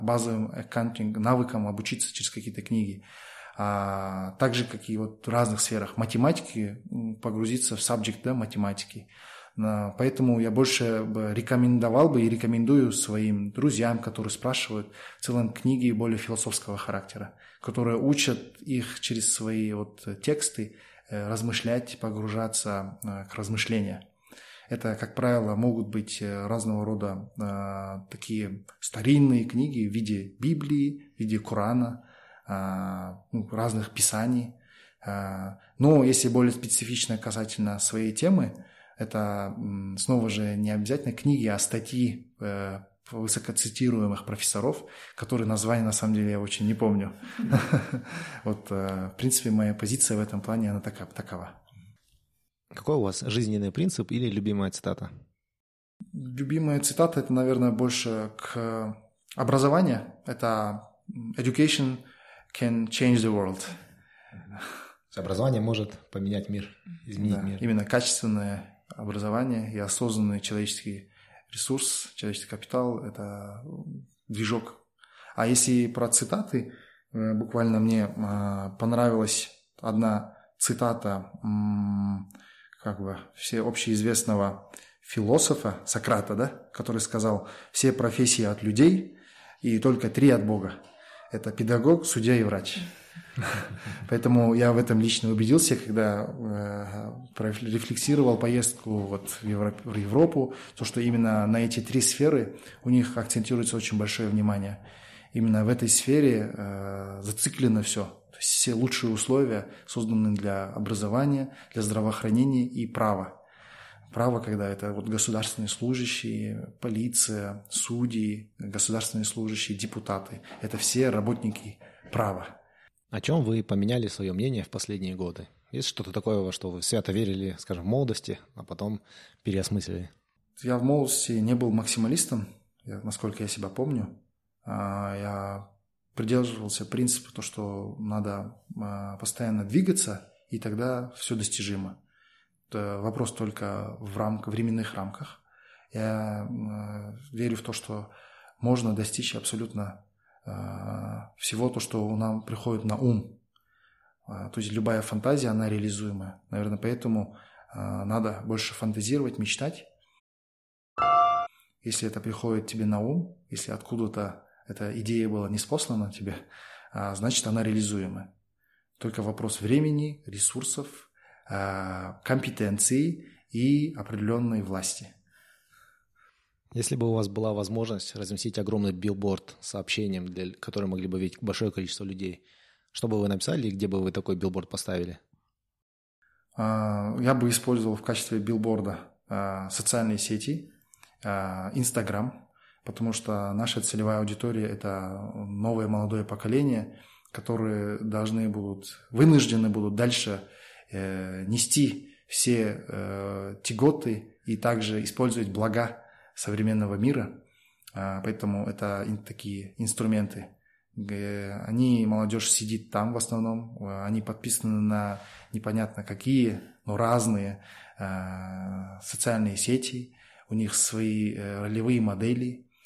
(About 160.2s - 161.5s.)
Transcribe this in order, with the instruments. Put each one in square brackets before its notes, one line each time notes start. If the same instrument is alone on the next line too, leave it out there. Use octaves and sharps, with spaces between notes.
[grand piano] F5 E6 [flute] D6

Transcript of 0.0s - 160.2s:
базовым accounting навыкам обучиться через какие-то книги. А также, как и вот в разных сферах математики, погрузиться в subject да, математики. Поэтому я больше бы рекомендовал бы и рекомендую своим друзьям, которые спрашивают, в целом книги более философского характера, которые учат их через свои вот тексты э, размышлять, погружаться э, к размышлению. Это, как правило, могут быть э, разного рода э, такие старинные книги в виде Библии, в виде Корана, ну, разных писаний. Но если более специфично касательно своей темы, это снова же не обязательно книги, а статьи э, высокоцитируемых профессоров, которые названия на самом деле я очень не помню. Вот, э, в принципе, моя позиция в этом плане, она такова. Какой у вас жизненный принцип или любимая цитата? Любимая цитата– это, наверное, больше к образованию. Это «Education can change the world». Образование может поменять мир, изменить да, мир. Именно качественное образование и осознанный человеческий ресурс, человеческий капитал– это движок. А если про цитаты, э, буквально мне э, понравилась одна цитата как бы все общеизвестного философа Сократа, да, который сказал, все профессии от людей и только три от Бога. Это педагог, судья и врач. Поэтому я в этом лично убедился, когда э, рефлексировал поездку вот в, Европу, то, что именно на эти три сферы у них акцентируется очень большое внимание. Именно в этой сфере э, зациклено все. То есть все лучшие условия созданы для образования, для здравоохранения и права. Право, когда это вот государственные служащие, полиция, судьи, государственные служащие, депутаты. Это все работники права. О чем вы поменяли свое мнение в последние годы? Есть что-то такое, во что вы свято верили, скажем, в молодости, а потом переосмыслили? Я в молодости не был максималистом, насколько я себя помню. А, я придерживался принципа, то, что надо а, постоянно двигаться, и тогда все достижимо. Это вопрос только в рамках, временных рамках. Я а, верю в то, что можно достичь абсолютно всего то, что нам приходит на ум. То есть любая фантазия, она реализуемая. Наверное, поэтому надо больше фантазировать, мечтать.